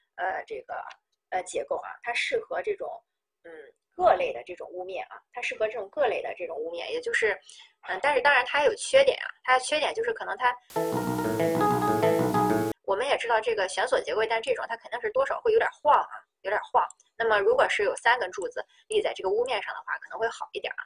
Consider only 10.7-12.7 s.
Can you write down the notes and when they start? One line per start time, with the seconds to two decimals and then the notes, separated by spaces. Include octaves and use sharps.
10.76 E3 A4
10.93 B1 A#4
11.07 B1
11.18 A#4
11.24 A2
11.40 E3
11.55 B1
11.61 G#4
11.71 B1
11.82 G#4
11.88 A2
12.03 E3 A4
12.19 B1
12.34 B1 G#4
12.50 A2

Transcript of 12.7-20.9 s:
我们也知道这个悬索结构，但这种它肯定是多少会有点晃啊，有点晃。那么如果是有三根柱子立在这个屋面上的话，可能会好一点啊。